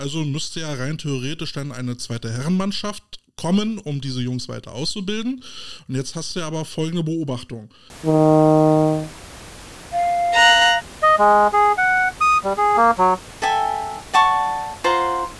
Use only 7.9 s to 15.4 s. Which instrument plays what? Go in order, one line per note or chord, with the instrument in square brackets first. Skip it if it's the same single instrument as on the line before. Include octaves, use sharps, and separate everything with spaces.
[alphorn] D#3
[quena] F5
[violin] A#5 F#6
[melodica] D#5
G#3
G#4
F#5
D#6
G3
G#4
A#3
F#3
[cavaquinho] A4 E5 G5 G#5
D5 F#5 A5 C#6
F4 C5 F#5 A#5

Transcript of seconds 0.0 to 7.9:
Also müsste ja rein theoretisch dann eine zweite Herrenmannschaft kommen, um diese Jungs weiter auszubilden. Und jetzt hast du ja aber folgende Beobachtung.